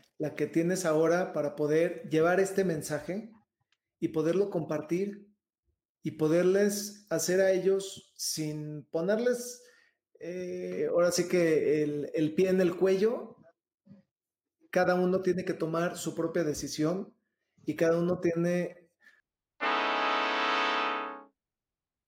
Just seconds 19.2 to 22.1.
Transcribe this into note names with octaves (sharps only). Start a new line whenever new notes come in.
G#3 B3 C#4 D#4 E4 A4